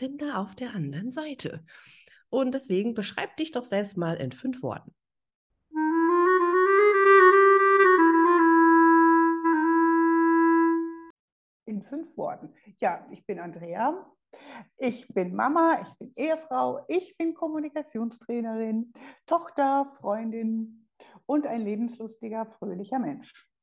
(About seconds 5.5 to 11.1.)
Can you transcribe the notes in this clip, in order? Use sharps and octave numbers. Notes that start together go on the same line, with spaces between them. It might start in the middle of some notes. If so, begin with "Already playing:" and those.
D#4
E4
F4
F#4
F4
F#4
G4
G#4
G4
G4
F#4
G4
G4
G4
F#4
E4
E4
F4
E4
E4
D#4
E4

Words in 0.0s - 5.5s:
denn da auf der anderen Seite? Und deswegen beschreib dich doch selbst mal in fünf Worten.